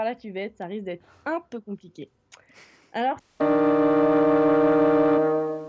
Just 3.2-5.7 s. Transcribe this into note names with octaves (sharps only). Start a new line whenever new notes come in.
D#3 D4